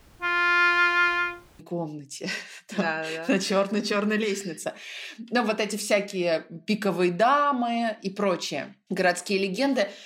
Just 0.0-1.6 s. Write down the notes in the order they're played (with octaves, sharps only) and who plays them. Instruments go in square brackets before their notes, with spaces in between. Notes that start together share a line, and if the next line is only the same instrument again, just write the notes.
[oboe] F4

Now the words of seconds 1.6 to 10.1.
комнате, да, да. на черной черной лестнице. Ну вот эти всякие пиковые дамы и прочие городские легенды.